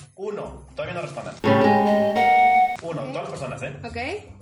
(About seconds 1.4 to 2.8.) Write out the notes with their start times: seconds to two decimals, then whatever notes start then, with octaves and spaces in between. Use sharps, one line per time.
1.44 A2 C#3 G3
1.61 G#3 G4
1.86 D#5
2.16 A#3 F#5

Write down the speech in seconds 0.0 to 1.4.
Uno. Todavía no respondan.